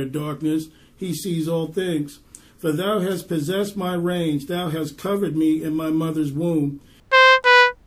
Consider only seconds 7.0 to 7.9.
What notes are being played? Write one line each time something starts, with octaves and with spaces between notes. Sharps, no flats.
C5
B4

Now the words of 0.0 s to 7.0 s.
or darkness, he sees all things. For thou hast possessed my reins, thou hast covered me in my mother's womb.